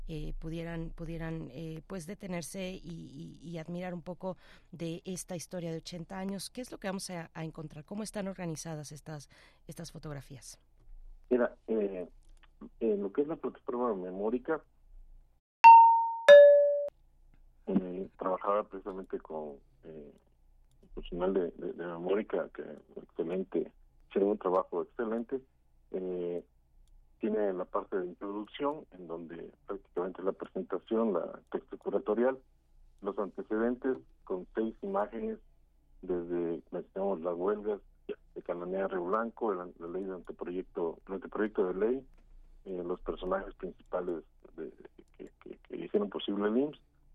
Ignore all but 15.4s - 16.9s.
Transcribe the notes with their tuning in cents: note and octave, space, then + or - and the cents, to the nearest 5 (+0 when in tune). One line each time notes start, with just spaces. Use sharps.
A#5 -30
D5 -30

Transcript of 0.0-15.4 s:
pudieran, pudieran pues detenerse y, y admirar un poco de esta historia de 80 años. ¿Qué es lo que vamos a, encontrar? ¿Cómo están organizadas estas, estas fotografías? Mira, eh, en lo que es la plataforma memórica,